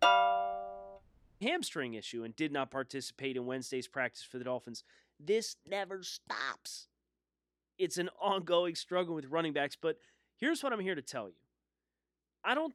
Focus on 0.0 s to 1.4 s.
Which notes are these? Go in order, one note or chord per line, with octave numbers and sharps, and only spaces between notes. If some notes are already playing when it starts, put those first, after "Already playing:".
G3 F5